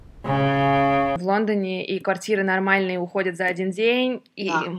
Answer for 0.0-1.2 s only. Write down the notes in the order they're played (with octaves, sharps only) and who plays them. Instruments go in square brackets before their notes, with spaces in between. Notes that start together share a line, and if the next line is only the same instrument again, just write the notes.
[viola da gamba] C#3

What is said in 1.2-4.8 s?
В Лондоне, и квартиры нормальные уходят за один день, и да.